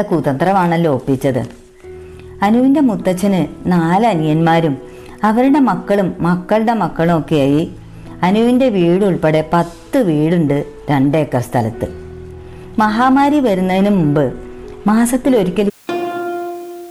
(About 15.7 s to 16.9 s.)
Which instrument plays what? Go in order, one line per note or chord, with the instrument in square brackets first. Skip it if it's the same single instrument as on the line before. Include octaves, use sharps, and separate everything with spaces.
[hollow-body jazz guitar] F4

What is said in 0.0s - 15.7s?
കുതന്ത്രമാണല്ലോ ഒപ്പിച്ചത്. അനുവിന്റെ മുത്തച്ഛന് നാല് അനിയന്മാരും അവരുടെ മക്കളും മക്കളുടെ മക്കളും ഒക്കെയായി അനുവിന്റെ വീട് ഉൾപ്പെടെ പത്ത് വീടുണ്ട് രണ്ടേക്കർ സ്ഥലത്ത്. മഹാമാരി വരുന്നതിന് മുമ്പ് മാസത്തിലൊരിക്കൽ